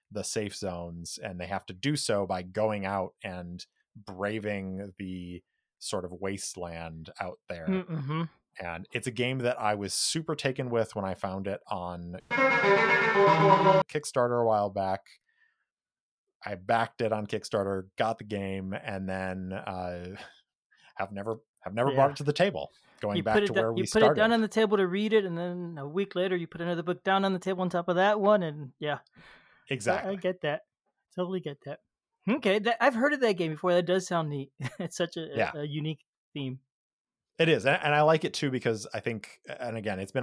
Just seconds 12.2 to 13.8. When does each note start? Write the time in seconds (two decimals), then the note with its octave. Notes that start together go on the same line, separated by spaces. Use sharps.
12.31 A#3
12.37 C4
12.50 A#3
12.63 G3
12.76 A3
12.88 A#3
13.01 A3
13.14 G3
13.26 D#3
13.40 G3
13.48 F#3
13.56 D#3
13.64 F#3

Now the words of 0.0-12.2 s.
the safe zones and they have to do so by going out and braving the sort of wasteland out there Mm-hmm. and it's a game that I was super taken with when I found it on